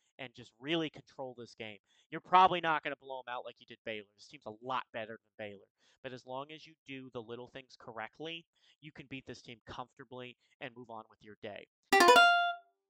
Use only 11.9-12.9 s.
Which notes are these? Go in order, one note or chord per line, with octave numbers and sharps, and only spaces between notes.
G4
F4
B4
F5